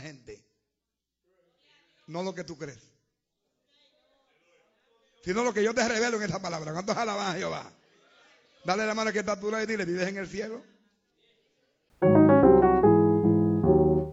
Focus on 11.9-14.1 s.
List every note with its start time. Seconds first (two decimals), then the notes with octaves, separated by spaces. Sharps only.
12.02 G#2 D#3 F#3 C#5
12.15 D#4
12.29 C#4
12.42 C2 C3 F#3 C4
12.62 F#4
12.82 G#2 E3 G#4
13.23 G#2 E3
13.63 D#2 D#3 F#3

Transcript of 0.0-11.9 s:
la gente. No lo que tú crees. Sino lo que yo te revelo en esa palabra. ¿Cuántos alaban a Jehová? Dale la mano que está a tu lado y dile, ¿vives en el cielo?